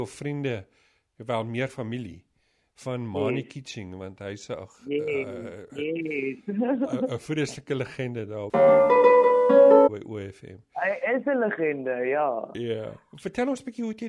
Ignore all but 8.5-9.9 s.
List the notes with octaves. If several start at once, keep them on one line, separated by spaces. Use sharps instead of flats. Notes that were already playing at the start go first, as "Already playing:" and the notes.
D#2
D4
B4
B4
B4
C#4
A4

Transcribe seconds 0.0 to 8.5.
of vriende? Wel meer familie van Mani yes. Kitching want hy's 'n ag 'n vreeslike legende daar